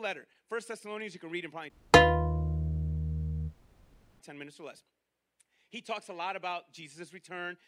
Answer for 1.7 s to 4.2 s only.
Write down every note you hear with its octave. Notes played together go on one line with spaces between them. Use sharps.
D#2 F4 B4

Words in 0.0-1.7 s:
letter. First Thessalonians, you can read in probably